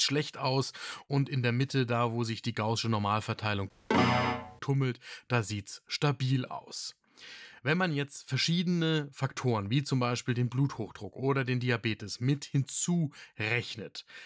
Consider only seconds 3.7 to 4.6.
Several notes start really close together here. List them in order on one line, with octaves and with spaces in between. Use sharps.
A3 F#2 B2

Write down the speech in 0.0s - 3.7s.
schlecht aus und in der Mitte, da wo sich die gaußsche Normalverteilung